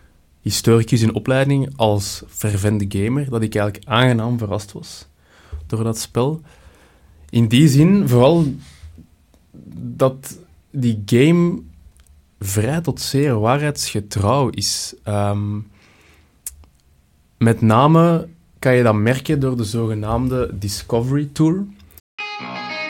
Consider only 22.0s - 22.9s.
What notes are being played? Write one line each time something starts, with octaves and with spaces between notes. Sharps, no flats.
G#4
B1
G#4
D#4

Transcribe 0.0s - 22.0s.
historicus in opleiding, als fervente gamer, dat ik eigenlijk aangenaam verrast was door dat spel. In die zin, vooral dat die game vrij tot zeer waarheidsgetrouw is. Ehm, met name kan je dat merken door de zogenaamde Discovery Tour.